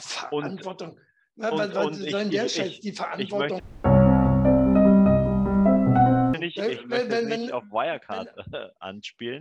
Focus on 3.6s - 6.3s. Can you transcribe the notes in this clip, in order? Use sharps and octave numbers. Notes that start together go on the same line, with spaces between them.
C2 C#5
C4
C2
C4 D5
G3
D#5
G3
C2 D#5
G3
G3
C4 E5
B2
F#5
C4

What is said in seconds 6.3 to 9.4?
Ich möchte nicht, ich wenn, möchte wenn, nicht auf Wirecard wenn, anspielen.